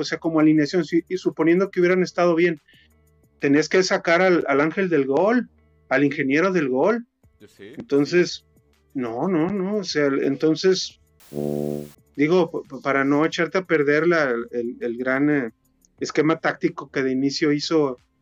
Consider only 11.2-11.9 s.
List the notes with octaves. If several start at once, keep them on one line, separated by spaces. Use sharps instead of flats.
D2